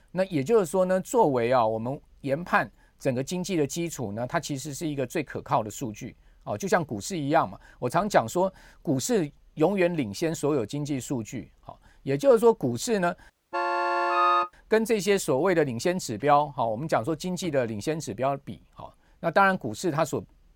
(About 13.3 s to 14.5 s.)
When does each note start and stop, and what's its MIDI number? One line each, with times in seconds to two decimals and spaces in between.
13.53 14.42 65
13.53 14.42 73
13.53 14.42 81
14.10 14.41 87